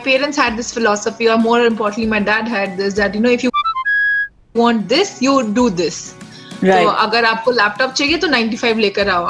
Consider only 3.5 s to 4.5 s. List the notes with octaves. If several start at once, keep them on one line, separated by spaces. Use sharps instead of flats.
D6
E6
C6
G#6